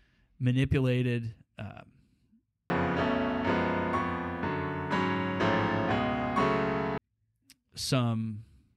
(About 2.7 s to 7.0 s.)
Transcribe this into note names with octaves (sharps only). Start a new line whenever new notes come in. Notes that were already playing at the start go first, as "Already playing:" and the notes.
Already playing: F#1 F2 C#3 F3 B3
B1 B2 A3 C#4
F#2 F3 G#3 B3
F2 F3 B3 C#6
F#2 D3 F#3
G#2 F#3 C#4 B5
A1 G#2 F3 A3 C#4
C#2 B2 G#3
C#2 C#3 F#3 A3 C#6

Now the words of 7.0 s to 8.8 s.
some